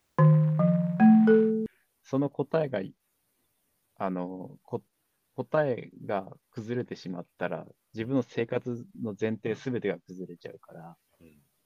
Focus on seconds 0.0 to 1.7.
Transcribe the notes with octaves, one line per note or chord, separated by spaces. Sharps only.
D#3
F3
A3
A4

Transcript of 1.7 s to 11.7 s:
その答えが、あの、こ答えが崩れてしまったら、自分の生活の前提すべてが崩れちゃうから、